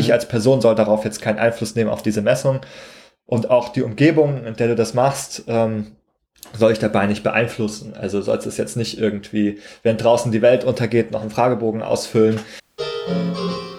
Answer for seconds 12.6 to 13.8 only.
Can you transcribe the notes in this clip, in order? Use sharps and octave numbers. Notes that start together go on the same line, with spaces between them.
G#4 A#4 D#5 E5 G5 A5
A2 C#3 F3
A#1 G4 G#4 C5 G5 C#6
C4 F#4 G4 G5